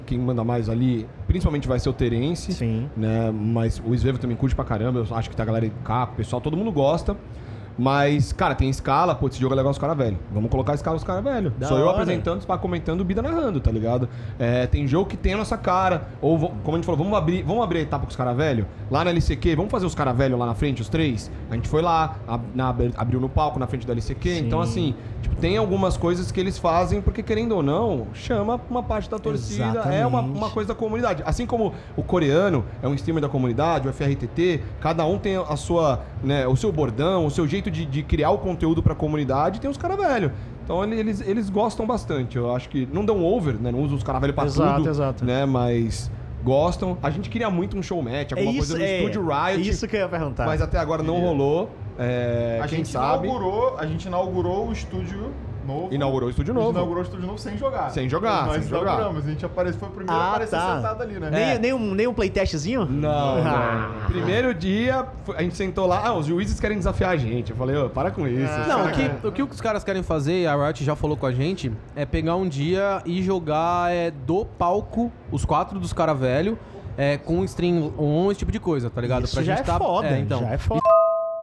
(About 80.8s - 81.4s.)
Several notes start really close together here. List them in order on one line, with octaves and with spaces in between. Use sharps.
C6 E5 D#6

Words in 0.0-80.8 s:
Quem manda mais ali, principalmente vai ser o Terence. Sim. Né? Mas o Svevo também curte pra caramba, eu acho que tá a galera de cá, o pessoal, todo mundo gosta. Mas, cara, tem escala, pô, esse jogo é legal os caras velho. Vamos colocar a escala os caras velho. Da Sou eu hora. apresentando, Spa comentando, o Bida narrando, tá ligado? É, tem jogo que tem a nossa cara. Ou, como a gente falou, vamos abrir, vamos abrir a etapa com os caras velho. Lá na LCQ, vamos fazer os caras velho lá na frente, os três. A gente foi lá, ab- na- abriu no palco na frente da LCQ. Então, assim, tipo, tem algumas coisas que eles fazem, porque querendo ou não, chama uma parte da torcida. É uma, Exatamente. uma coisa da comunidade. Assim como o coreano é um streamer da comunidade, o FRTT, cada um tem a sua, né, o seu bordão, o seu jeito de, de criar o conteúdo pra comunidade, tem os caras velho. Então ele- eles, eles gostam bastante. Eu acho que não dão over, né? Não usam os caras velho pra Exato, tudo, exato. né? Mas gostam. A gente queria muito um show match, É alguma isso, coisa no é, estúdio Riot, isso que eu ia perguntar. mas até agora não rolou. É, a quem gente sabe inaugurou, a gente inaugurou o estúdio novo. inaugurou o estúdio A novo. inaugurou o estúdio novo sem jogar. Sem jogar, Nós sem jogar. inauguramos, a gente apareceu, foi o primeiro a Ah, aparecer tá. sentado ali, né? Nem, É. nem, um, nem um playtestzinho? Não, Ah. não. Primeiro dia, a gente sentou lá, ah, os juízes querem desafiar a gente. Eu falei, ô, para com isso. Ah. Não, o que, o que os caras querem fazer, a Riot já falou com a gente, é pegar um dia e jogar é, do palco os quatro dos caras velho. É, com stream on, esse tipo de coisa, tá ligado? Isso já é foda, então, já é foda.